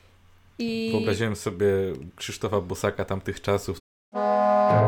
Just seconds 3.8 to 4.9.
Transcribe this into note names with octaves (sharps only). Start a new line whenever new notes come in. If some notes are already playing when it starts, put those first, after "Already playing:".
G#3 B3
E1 A2 C4